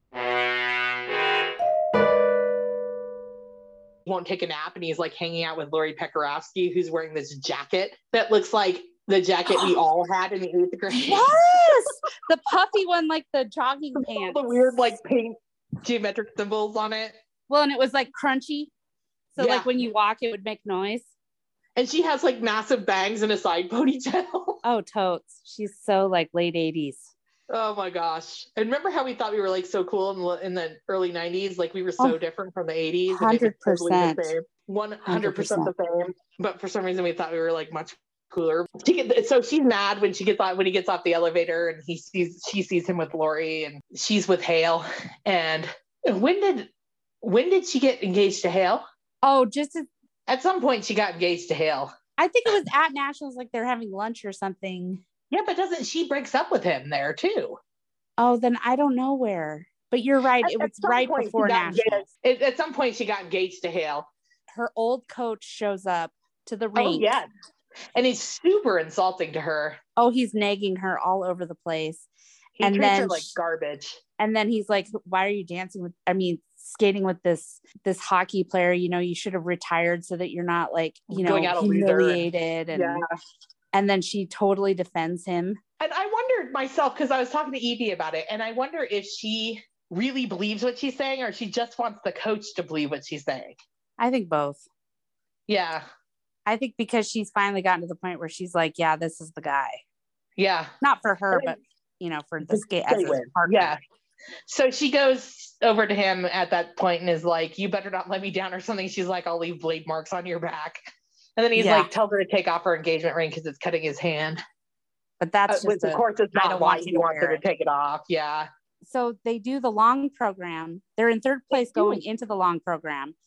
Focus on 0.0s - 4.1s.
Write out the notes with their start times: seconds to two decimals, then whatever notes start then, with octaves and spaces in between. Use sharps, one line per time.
0.15 B2
1.08 D#3 G#3 C4 F#4 G#4 B4
1.59 D#5 F5
1.94 G#3 B4 D5 D#5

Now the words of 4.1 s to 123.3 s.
won't take a nap and he's like hanging out with Lori Pekarovsky, who's wearing this jacket that looks like the jacket we all had in the eighth grade. Yes. the puffy one, like the jogging pants. the weird like pink geometric symbols on it. Well, and it was like crunchy. So Yeah. like when you walk, it would make noise. And she has like massive bangs and a side ponytail. Oh, totes. She's so like late 80s. oh my gosh. And remember how we thought we were like so cool in the, in the early 90s? Like we were so Oh, different from the 80s. and it was totally 100%. the same. 100% the same. But for some reason, we thought we were like much cooler. She get, so she's mad when she gets off when he gets off the elevator and he sees she sees him with Lori and she's with Hale. And when did when did she get engaged to Hale? Oh, just as, At some point, she got engaged to Hale. I think it was at Nationals, like they're having lunch or something. Yeah, but doesn't she breaks up with him there too? Oh, then I don't know where. But you're right. It At- at was right before got Nationals. engaged- At, at some point, she got engaged to Hale. Her old coach shows up to the ring. Oh yeah, and he's super insulting to her. Oh, he's nagging her all over the place. He And treats her then like garbage. and then he's like why are you dancing with i mean skating with this this hockey player you know you should have retired so that you're not like you know humiliated and Yeah. and then she totally defends him And I wondered myself because I was talking to Evie about it, and I wonder if she really believes what she's saying or she just wants the coach to believe what she's saying. i think both Yeah. i think because she's finally gotten to the point where she's like yeah this is the guy Yeah. not for her but you know for the skate as a partner Yeah. So she goes over to him at that point and is like, You better not let me down or something. She's like, I'll leave blade marks on your back. And then he's Yeah. like, tells her to take off her engagement ring because it's cutting his hand. but that's Uh, which of course is I not why he wants her to take it off. Yeah. so they do the long program. They're in third place going into the long program.